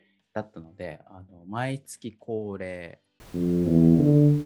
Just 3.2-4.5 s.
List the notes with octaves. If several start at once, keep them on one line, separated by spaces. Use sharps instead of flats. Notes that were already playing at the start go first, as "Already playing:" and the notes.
F2
E2
D3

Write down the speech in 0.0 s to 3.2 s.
だったので、あの毎月恒例、